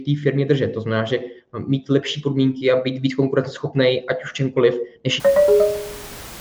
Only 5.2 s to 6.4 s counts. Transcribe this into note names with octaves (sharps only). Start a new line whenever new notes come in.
C#5
D5
G#4
D#5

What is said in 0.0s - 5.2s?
té firmě držet. To znamená, že mít lepší podmínky a být víc konkurenceschopný, ať už čemkoliv, než